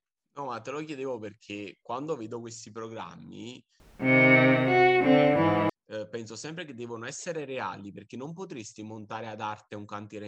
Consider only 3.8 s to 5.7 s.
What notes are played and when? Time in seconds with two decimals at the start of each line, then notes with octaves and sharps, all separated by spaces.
4.02 C3 D#3
4.68 F#4
5.02 D3 C4
5.37 G#2 E3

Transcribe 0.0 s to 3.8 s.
No, ma te lo chiedevo perché quando vedo questi programmi